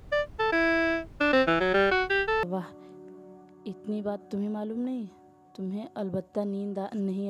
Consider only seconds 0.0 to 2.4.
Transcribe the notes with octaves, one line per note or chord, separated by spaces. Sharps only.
D5
A4
E4
D4
C4
E3
F#3
G3
F#4
G4
A4